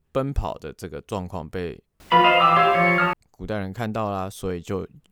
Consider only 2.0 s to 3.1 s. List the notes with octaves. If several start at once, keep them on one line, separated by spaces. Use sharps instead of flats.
F3 F4 B4 B5
C5 D#5 F5
E3 G5 D6 E6
G4 C#5 F5 C6 E6
F3 C#5
A5 D#6 F6